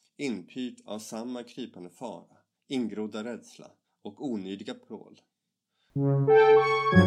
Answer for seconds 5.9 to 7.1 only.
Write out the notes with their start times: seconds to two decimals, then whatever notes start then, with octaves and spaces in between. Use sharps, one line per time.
5.95 C#3
6.27 A4 G5
6.56 C#6
6.90 G2 F3 F#3 G#6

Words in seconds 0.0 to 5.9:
inpyrt av samma krypande fara, ingrodda rädsla och onydiga prål.